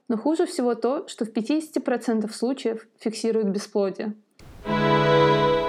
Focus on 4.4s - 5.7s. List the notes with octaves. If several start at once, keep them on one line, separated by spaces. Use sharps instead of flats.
D3 G#3 E4 B4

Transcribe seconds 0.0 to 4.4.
Но хуже всего то, что в 50% случаев фиксируют бесплодие.